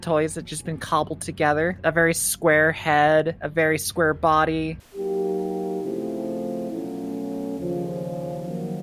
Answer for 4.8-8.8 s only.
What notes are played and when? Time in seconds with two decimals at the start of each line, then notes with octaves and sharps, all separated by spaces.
4.94 F#3 A#3 D#4 G4
5.81 C#3 F3 A3 C4 E4
6.69 B2 F#3 A3 C#4 F4
7.57 D#2 C#3 F3
8.45 D#3 F#3 A#3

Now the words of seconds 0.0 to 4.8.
toys that just been cobbled together. A very square head, a very square body,